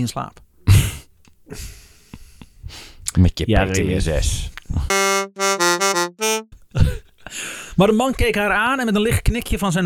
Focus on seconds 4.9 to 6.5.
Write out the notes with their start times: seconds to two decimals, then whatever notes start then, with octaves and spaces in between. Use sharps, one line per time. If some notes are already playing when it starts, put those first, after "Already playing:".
Already playing: G3
5.39 G3
5.59 F3
5.80 G3
5.94 F3
6.21 A3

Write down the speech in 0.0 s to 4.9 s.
in slaap. Met je Ja.